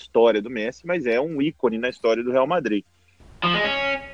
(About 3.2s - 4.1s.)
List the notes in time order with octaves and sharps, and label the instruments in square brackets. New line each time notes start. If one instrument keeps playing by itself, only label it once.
[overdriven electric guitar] F3
G#3
C#4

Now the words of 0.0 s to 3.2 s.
história do Messi, mas é um ícone na história do Real Madrid.